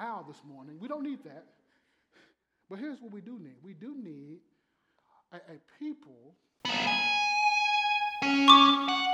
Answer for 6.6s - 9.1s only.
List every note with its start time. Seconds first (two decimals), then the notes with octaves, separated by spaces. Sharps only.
6.65 A#3 B3
6.87 G#5
8.22 C#4
8.48 C#6 D6
8.88 F#5